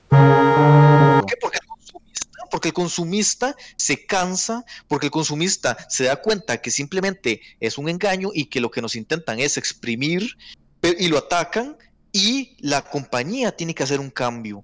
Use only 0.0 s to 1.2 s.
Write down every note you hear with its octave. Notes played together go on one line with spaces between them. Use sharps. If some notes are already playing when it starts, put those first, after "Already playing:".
C#3 G#4 A#4
D3
C#3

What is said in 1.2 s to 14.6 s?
¿Por qué? Porque porque el consumista se cansa, porque el consumista se da cuenta que simplemente es un engaño y que lo que nos intentan es exprimir y lo atacan y la compañía tiene que hacer un cambio.